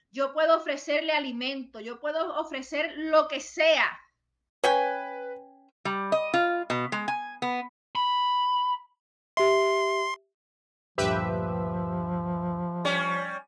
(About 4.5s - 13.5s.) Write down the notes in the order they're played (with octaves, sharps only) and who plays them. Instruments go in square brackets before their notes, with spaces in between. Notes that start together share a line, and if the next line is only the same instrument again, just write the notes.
[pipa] C#4 G5 G#5 [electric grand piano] B4
[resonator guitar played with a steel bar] G3
D#5
F4
B2
G#3
G#5
B3
[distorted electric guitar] B5
[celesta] G4 E5 [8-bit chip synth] C6
[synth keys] D2 G2 A#2 [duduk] F3 [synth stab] G4 B4 E5
[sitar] G3 C#4